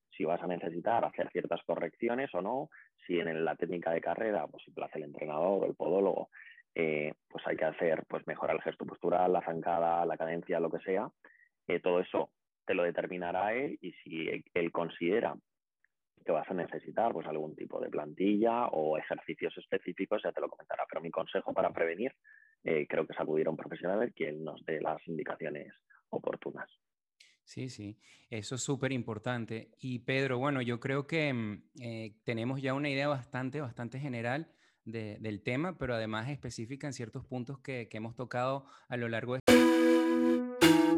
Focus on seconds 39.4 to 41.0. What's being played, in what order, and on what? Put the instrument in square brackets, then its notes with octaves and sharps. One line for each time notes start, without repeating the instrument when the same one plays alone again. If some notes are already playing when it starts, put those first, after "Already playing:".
[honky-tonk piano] B3 [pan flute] E4
[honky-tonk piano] E3 [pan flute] D#4